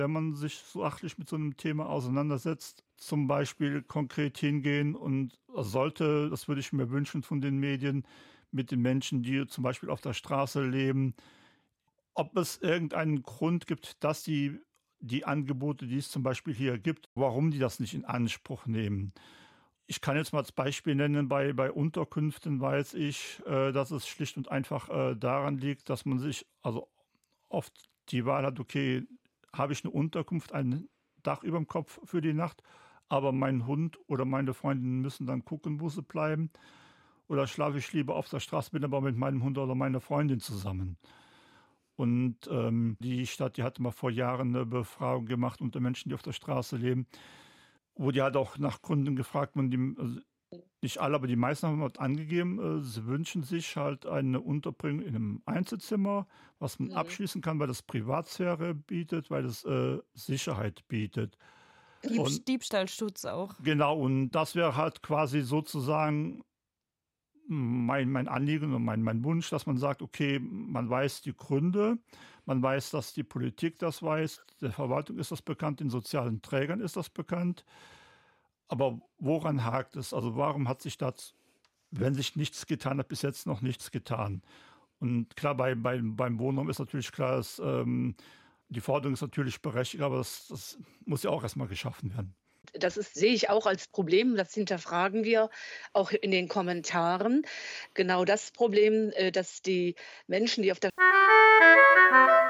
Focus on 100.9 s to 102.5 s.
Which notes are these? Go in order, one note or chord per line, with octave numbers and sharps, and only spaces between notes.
F#4
G4
A4
E4
C#5
F#4
C4
E5